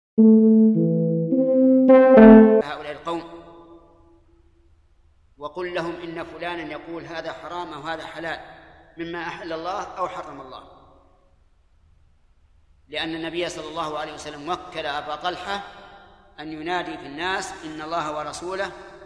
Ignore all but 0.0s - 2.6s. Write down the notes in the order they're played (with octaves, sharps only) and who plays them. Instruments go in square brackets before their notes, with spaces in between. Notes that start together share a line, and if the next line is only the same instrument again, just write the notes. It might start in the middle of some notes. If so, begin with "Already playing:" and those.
[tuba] A3
E3
C4
C4
A3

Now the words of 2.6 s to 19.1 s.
هؤلاء القوم وقل لهم إن فلانا يقول هذا حرام أو هذا حلال مما أحل الله أو حرم الله. لأن النبي صلى الله عليه وسلم وكل أبا طلحة أن ينادي في الناس إن الله ورسوله